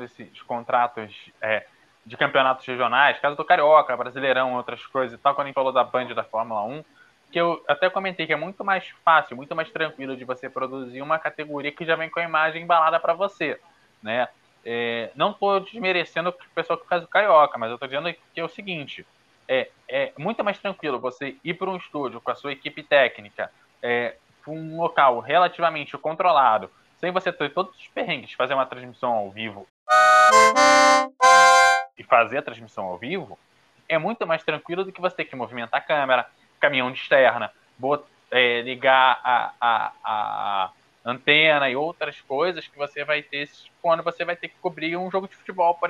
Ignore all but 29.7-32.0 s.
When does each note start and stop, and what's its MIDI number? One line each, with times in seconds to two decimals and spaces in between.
29.90 30.26 75
29.90 30.26 78
30.31 30.47 57
30.31 30.47 72
30.31 30.47 84
30.56 31.00 60
30.56 31.00 62
31.23 31.79 72
31.23 31.79 77
31.23 31.79 79